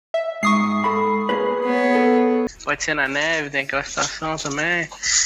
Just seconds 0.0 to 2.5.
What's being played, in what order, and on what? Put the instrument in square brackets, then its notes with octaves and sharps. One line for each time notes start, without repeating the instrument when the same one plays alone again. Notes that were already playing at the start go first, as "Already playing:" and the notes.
[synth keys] E5
[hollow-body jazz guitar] G#2 [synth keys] C#6 D#6 C7
[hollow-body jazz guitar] A4 B5
A#3 G#4 B4
[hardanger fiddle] B3 C#5
[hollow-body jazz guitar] A4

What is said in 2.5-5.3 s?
pode ser na neve, tem aquela situação também.